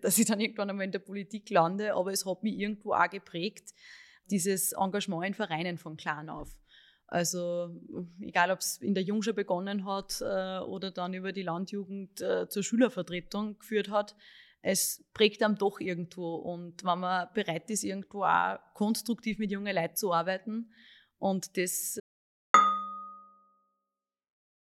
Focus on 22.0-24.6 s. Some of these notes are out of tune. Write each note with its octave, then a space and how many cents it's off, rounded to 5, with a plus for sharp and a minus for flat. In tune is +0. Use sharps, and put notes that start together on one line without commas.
D#6 +0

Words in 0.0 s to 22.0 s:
dass ich dann irgendwann einmal in der Politik lande, aber es hat mich irgendwo auch geprägt, dieses Engagement in Vereinen von klein auf. Also egal, ob es in der Jungschau begonnen hat äh, oder dann über die Landjugend äh, zur Schülervertretung geführt hat, es prägt einem doch irgendwo. Und wenn man bereit ist, irgendwo auch konstruktiv mit jungen Leuten zu arbeiten, und das